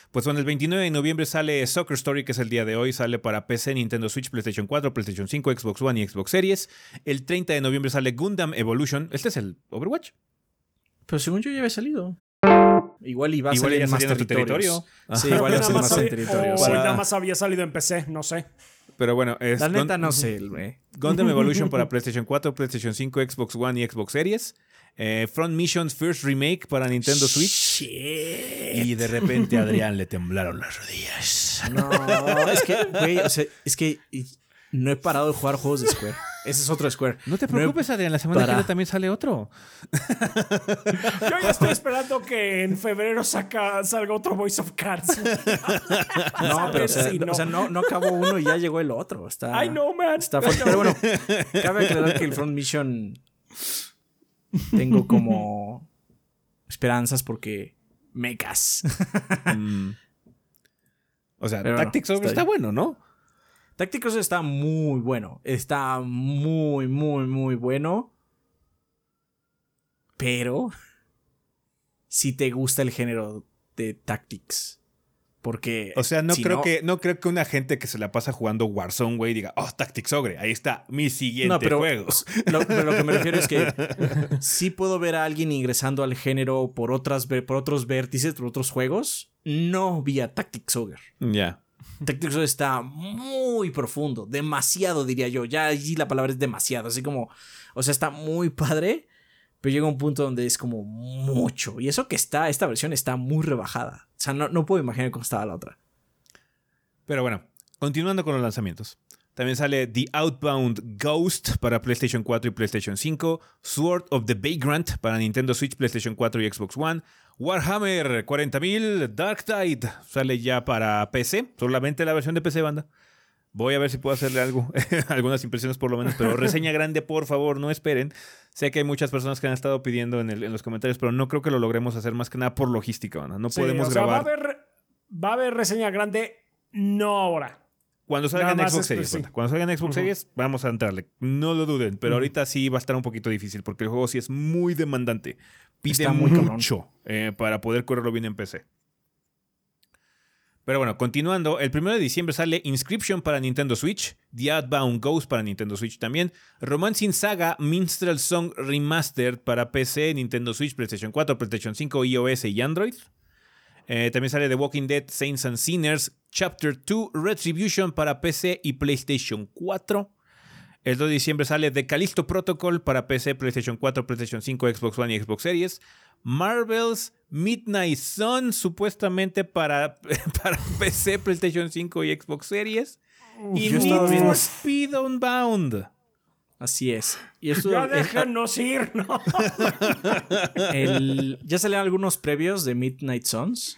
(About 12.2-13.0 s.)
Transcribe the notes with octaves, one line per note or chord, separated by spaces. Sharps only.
G3 F4 A4